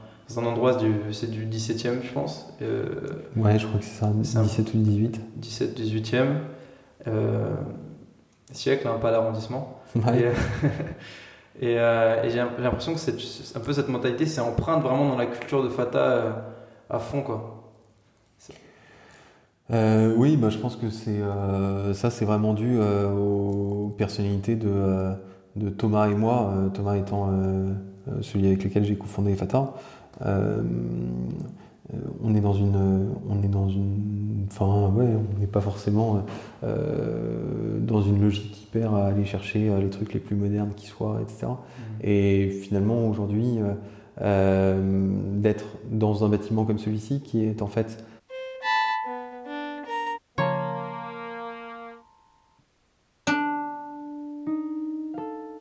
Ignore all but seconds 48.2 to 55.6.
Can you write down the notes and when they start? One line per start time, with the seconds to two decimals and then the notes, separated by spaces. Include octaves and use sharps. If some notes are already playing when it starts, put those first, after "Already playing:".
48.30 C5
48.62 A5 B5
49.05 B3
49.47 D4
49.85 A#4 A#5
50.38 C#3 F3 A#3 C#5 A5 A#5 C6
53.27 D4
54.46 D#4
55.14 A4 F5